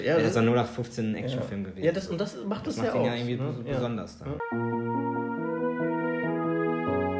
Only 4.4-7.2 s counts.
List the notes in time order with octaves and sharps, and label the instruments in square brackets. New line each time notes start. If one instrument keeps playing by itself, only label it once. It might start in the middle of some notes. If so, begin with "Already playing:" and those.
Already playing: [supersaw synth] A#4
[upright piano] A#2
A#2
C#4
A#3
[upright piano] E3 [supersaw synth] B4
[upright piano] B3
[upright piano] E3 [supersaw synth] A#4
[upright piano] B3
[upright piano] E3 [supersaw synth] G#4
[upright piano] E3
B3
F#2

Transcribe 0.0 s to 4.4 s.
Ja, wäre das ein 0815 Actionfilm ja. gewesen. Ja, das, und das macht Das das, macht ja auch. ja irgendwie ne? bes- besonders dann, Ja.